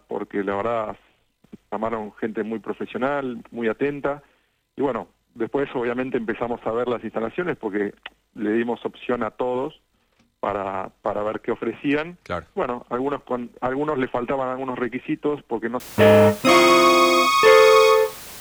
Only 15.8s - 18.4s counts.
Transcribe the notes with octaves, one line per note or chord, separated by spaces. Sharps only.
G#2 A4 D#5
C4 E4 F4 C#6 D#6
A4 C5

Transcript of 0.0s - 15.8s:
porque la verdad llamaron gente muy profesional, muy atenta y bueno, después obviamente empezamos a ver las instalaciones porque le dimos opción a todos para, para ver qué ofrecían. Claro. Bueno, algunos con algunos le faltaban algunos requisitos porque no